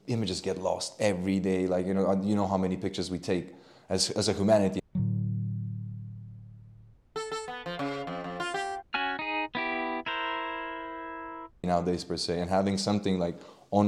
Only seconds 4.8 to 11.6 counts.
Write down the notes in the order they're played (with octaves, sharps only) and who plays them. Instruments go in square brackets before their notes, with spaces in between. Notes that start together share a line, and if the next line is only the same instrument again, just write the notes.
[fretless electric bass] A2 D3 F#3
[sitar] A4
A4
B3
F3
C#3
F2
F2
F4
G4
[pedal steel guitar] C#4 F#4 G#5 F6
D#4 G#4
B3 E4 G4
E4 A#4 C5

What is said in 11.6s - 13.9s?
nowadays per se, and having something like on